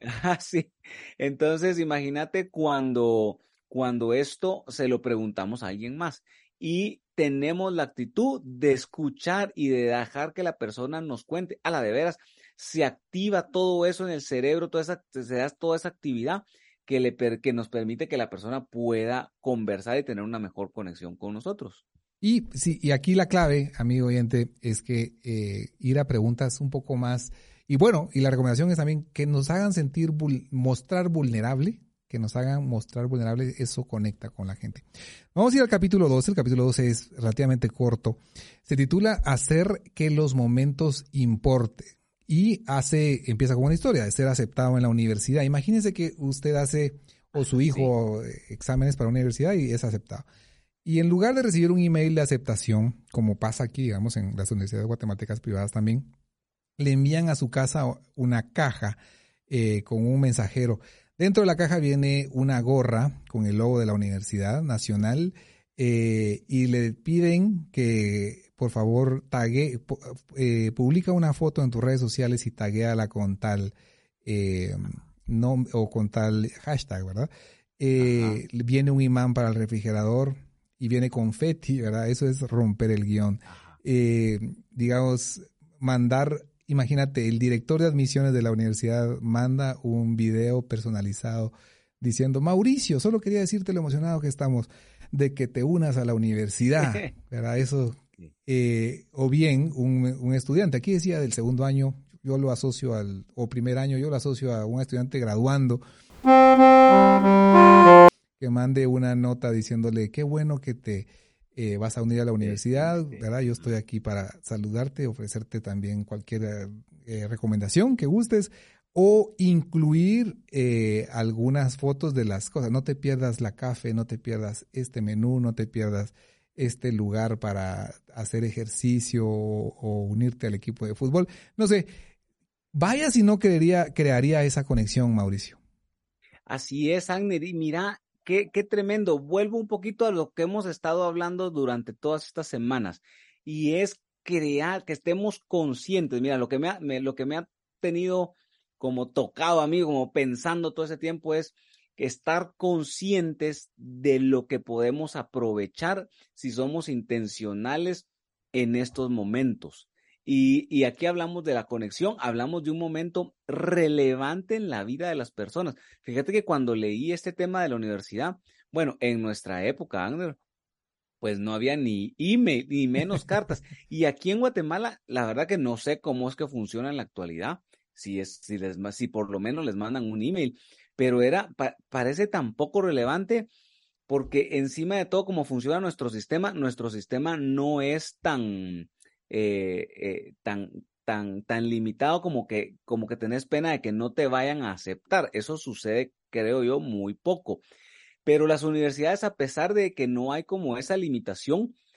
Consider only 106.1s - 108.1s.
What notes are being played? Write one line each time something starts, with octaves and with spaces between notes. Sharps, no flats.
C4
C4
G3
G3
F4
F3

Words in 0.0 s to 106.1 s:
Ah, sí. Entonces, imagínate cuando, cuando esto se lo preguntamos a alguien más. Y tenemos la actitud de escuchar y de dejar que la persona nos cuente. A la de veras, se activa todo eso en el cerebro, toda esa, se da toda esa actividad que, le, que nos permite que la persona pueda conversar y tener una mejor conexión con nosotros. Y, sí, y aquí la clave, amigo oyente, es que eh, ir a preguntas un poco más. Y bueno, y la recomendación es también que nos hagan sentir, mostrar vulnerable, que nos hagan mostrar vulnerable, eso conecta con la gente. Vamos a ir al capítulo 12, el capítulo 12 es relativamente corto. Se titula Hacer que los momentos importen. Y hace, empieza con una historia de ser aceptado en la universidad. Imagínense que usted hace, o su hijo, exámenes para una universidad y es aceptado. Y en lugar de recibir un email de aceptación, como pasa aquí, digamos, en las universidades guatemaltecas privadas también, le envían a su casa una caja eh, con un mensajero. Dentro de la caja viene una gorra con el logo de la Universidad Nacional eh, y le piden que por favor tague, eh, publica una foto en tus redes sociales y tagueala con tal no, o con tal hashtag, ¿verdad? viene un imán para el refrigerador, y viene confetti, ¿verdad? Eso es romper el guion. Eh, digamos, mandar, imagínate, el director de admisiones de la universidad manda un video personalizado diciendo, Mauricio, solo quería decirte lo emocionado que estamos de que te unas a la universidad, ¿verdad? Eso, eh, o bien un, un, estudiante, aquí decía del segundo año, yo lo asocio al, o primer año, yo lo asocio a un estudiante graduando